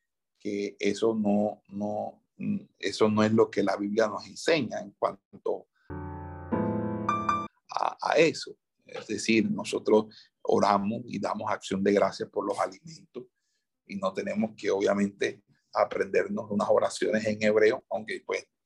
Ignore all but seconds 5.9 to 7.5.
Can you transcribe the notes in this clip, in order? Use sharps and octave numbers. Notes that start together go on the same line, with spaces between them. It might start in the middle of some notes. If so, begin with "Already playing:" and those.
Already playing: F2 D3 F#3
A2 F3 G#3 B3
D6
D6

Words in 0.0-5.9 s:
que eso, no, no, eso no es lo que la Biblia nos enseña en cuanto